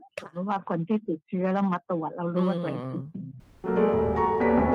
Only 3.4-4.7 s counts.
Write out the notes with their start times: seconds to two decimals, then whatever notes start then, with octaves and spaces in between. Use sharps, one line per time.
3.64 F#3 A3 A#3
3.76 G#3 A3 D5
3.93 D#1
4.14 F#4 A4 A#5 C#6
4.40 D#2 B4 C#5 D5 B6
4.56 E1 D2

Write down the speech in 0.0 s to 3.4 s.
ค่ะหรือว่าคนที่ติดเชื้อแล้วมาตรวจเรารู้ว่าตัวเอง